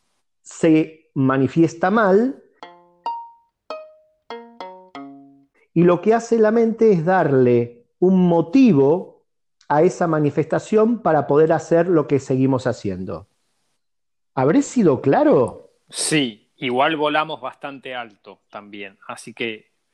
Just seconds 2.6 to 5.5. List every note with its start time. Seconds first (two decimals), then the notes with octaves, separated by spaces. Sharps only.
2.63 F3
3.06 A#5
3.70 D#5
4.30 A#3
4.60 F#3
4.95 C#3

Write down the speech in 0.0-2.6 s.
se manifiesta mal